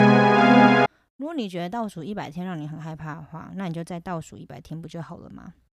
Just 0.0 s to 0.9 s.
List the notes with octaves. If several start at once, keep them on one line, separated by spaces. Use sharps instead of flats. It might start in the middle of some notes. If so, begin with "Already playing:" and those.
Already playing: C3 G#3 B3 G#5
F5